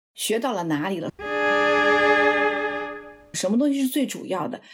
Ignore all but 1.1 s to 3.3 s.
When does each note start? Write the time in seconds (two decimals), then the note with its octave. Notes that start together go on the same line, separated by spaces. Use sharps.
1.23 D4 G#4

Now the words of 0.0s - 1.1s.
学到了哪里了？